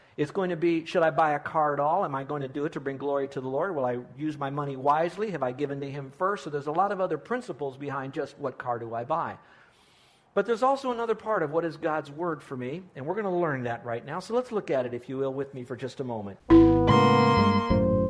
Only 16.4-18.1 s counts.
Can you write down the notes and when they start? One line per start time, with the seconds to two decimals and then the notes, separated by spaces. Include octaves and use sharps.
16.50 G#1 B3 E4
16.89 A2 C#3 G#3 A#3 C6
17.37 G2 F#3 G#3
17.70 G#1 F#2 A2 C5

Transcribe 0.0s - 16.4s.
It's going to be should I buy a car at all? Am I going to do it to bring glory to the Lord? Will I use my money wisely? Have I given to Him first? So there's a lot of other principles behind just what car do I buy. But there's also another part of what is God's Word for me, and we're going to learn that right now. So let's look at it, if you will, with me for just a moment.